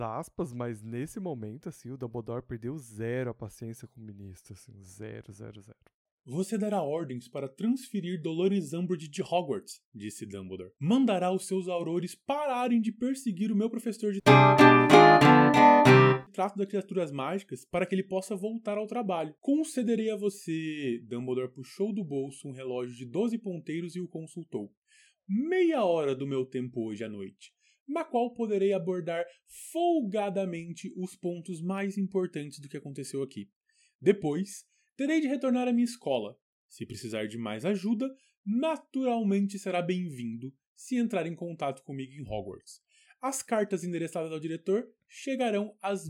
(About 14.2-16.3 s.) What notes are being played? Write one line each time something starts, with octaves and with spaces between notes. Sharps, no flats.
C3 G3 D4 G#4
B2 G#3 D4 G4
D#3 G#3 D4 F4 G#4
D3 F3 B3
G#3 B3 D4
C3 D#3 G3 C4 G4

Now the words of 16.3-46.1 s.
trato das criaturas mágicas para que ele possa voltar ao trabalho. Concederei a você. Dumbledore puxou do bolso um relógio de 12 ponteiros e o consultou. Meia hora do meu tempo hoje à noite, na qual poderei abordar folgadamente os pontos mais importantes do que aconteceu aqui. Depois, terei de retornar à minha escola. Se precisar de mais ajuda, naturalmente será bem-vindo se entrar em contato comigo em Hogwarts. As cartas endereçadas ao diretor chegarão às